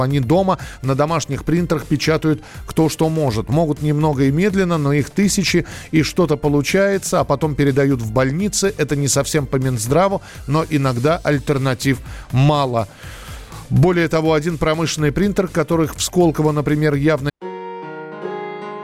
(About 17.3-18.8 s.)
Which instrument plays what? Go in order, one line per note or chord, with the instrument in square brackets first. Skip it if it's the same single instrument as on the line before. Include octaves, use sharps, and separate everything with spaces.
[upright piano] F#3 [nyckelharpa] A#4
[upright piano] D#3
G#3
[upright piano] F#3 [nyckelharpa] G#4
[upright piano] G#3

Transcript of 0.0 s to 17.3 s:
Они дома на домашних принтерах печатают кто что может. Могут немного и медленно, но их тысячи, и что-то получается, а потом передают в больницы. Это не совсем по Минздраву, но иногда альтернатив мало. Более того, один промышленный принтер, которых в Сколково, например, явно